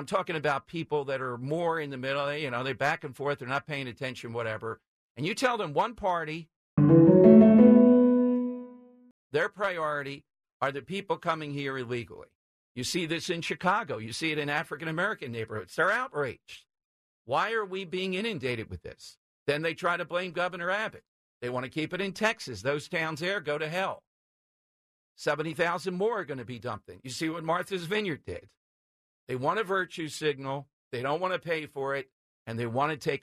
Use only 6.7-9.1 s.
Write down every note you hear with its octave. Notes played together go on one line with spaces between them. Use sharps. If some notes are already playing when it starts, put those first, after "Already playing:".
D3
E3
F#3
A3
A3
B3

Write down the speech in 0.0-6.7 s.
I'm talking about people that are more in the middle. You know, they're back and forth, they're not paying attention, whatever. And you tell them one party,